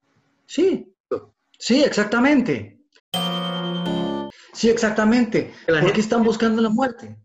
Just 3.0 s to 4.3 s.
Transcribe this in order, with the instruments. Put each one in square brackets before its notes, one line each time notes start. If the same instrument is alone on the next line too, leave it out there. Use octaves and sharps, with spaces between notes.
[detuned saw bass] F3 [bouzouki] F#3 A#3 B3 [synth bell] G7
[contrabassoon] C#2 [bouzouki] D4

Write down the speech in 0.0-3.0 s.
Sí, sí, exactamente.